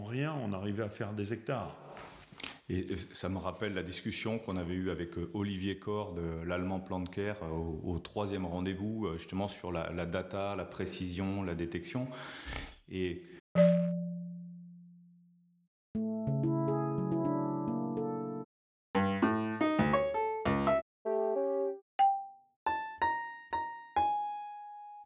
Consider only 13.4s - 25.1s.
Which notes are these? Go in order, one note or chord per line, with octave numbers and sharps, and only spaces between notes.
F3 D5
A3
C#3
E4
G#4
F#3
E4
D4
A#3
A4
G2
A2
D#4
D2
C#5
A4
C#2
E5
A3 G4
C#4
G5
A5
A#5
A#5
G#5